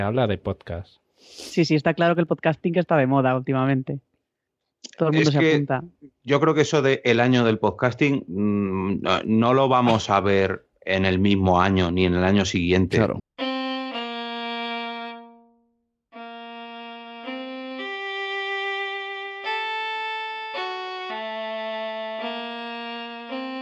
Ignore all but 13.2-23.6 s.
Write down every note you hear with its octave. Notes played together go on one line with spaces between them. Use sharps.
C4
A#3
A#3
C4
G4
A4
F#4
A3
A#3
C4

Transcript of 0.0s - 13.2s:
habla de podcast. Sí, sí, está claro que el podcasting está de moda últimamente. Todo el mundo Es se que- apunta. Yo creo que eso de el año del podcasting mm, no- no lo vamos a ver en el mismo año ni en el año siguiente Claro.